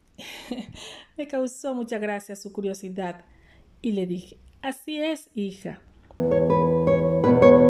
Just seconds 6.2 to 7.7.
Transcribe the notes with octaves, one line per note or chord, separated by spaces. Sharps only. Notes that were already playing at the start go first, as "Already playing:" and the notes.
Already playing: E2 E3 B3
C#5
B4
C#5
E2 B2 B3 B4
C#5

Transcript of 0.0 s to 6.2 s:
Me causó mucha gracia su curiosidad y le dije, así es, hija.